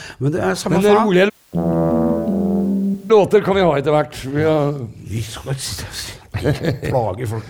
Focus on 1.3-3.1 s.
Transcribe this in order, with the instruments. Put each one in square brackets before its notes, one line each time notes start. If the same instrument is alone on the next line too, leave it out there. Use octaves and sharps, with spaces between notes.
[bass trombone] E2 [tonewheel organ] F3
[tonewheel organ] E3
A#3
A3
[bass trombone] F2 [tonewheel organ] G3